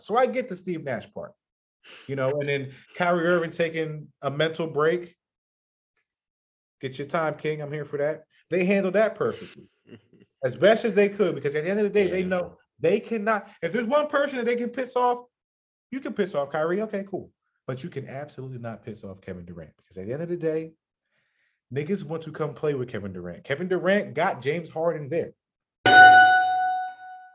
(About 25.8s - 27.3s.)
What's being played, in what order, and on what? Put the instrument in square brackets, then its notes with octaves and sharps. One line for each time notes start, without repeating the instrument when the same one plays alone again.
[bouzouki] F#5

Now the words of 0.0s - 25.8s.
So I get the Steve Nash part, you know, and then Kyrie Irving taking a mental break. Get your time, King. I'm here for that. They handled that perfectly, as best as they could, because at the end of the day, yeah. they know they cannot. If there's one person that they can piss off, you can piss off Kyrie. Okay, cool. But you can absolutely not piss off Kevin Durant because at the end of the day, niggas want to come play with Kevin Durant. Kevin Durant got James Harden there.